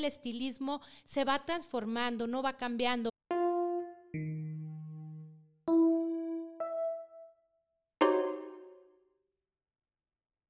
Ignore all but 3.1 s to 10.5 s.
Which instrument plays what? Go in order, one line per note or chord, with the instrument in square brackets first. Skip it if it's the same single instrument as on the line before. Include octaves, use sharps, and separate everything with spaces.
[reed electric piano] F4
[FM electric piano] D#3
E4
E5
[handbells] D#4 F#4 G4 C5 C#5 C6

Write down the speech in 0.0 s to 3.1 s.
estilismo se va transformando, no va cambiando,